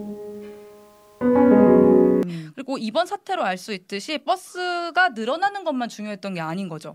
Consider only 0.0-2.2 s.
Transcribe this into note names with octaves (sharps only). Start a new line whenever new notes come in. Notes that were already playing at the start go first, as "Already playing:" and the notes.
Already playing: G#3
B3
C#4
G#3
F#3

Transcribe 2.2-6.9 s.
음. 그리고 이번 사태로 알 수 있듯이 버스가 늘어나는 것만 중요했던 게 아닌 거죠.